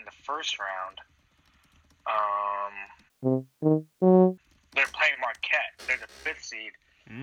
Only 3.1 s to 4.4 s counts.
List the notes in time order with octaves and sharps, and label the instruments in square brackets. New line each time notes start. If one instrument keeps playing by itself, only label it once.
[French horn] C3
D#3
F#3